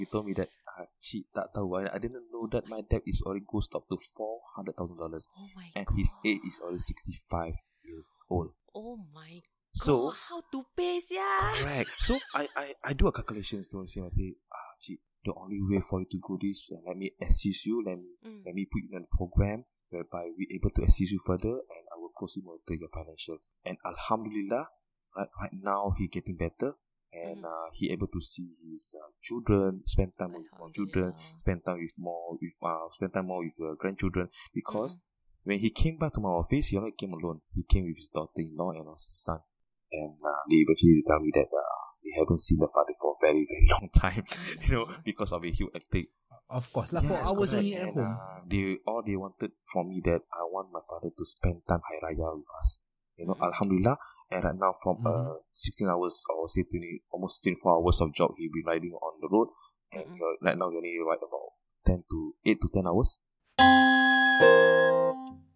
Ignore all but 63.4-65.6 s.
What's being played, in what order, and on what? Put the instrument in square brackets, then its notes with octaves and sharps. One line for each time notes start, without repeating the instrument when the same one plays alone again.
[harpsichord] C4 B5 [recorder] G#6
[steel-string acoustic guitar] E3 A#4 C5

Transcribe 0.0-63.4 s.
He told me that, ah, cik tak tahu. I, I didn't know that my debt is already goes up to four hundred thousand dollars, Oh my and god. his age is already sixty five years old. Oh my So god. How to pay yeah? correct. So I I I do a calculation to see. I say, ah, cik, the only way for you to go this, uh, let me assist you. Let me Mm. let me put you in a program whereby we able to assist you further, and I will closely monitor your financial. And Alhamdulillah, right, right now he getting better, and Mhm. uh, he able to see his uh, children, spend time with more children, Alhamdulillah. spend time with more with uh, spend time more with uh, grandchildren. Because Mm. when he came back to my office, he only came alone. He came with his daughter-in-law and his son, and uh, they eventually tell me that uh, they haven't seen the father for a very very long time, you know, because of a huge hectic Of course lah, for Yes, hours correct. only at And, home. Uh, they all they wanted from me that I want my father to spend time Hari Raya with us. You know, Mhm. Alhamdulillah. And right now, from uh, 16 hours or say 20, almost 24 hours of job, he'll be riding on the road. And Mhm. uh, right now, we only ride about 10 to 8 to 10 hours.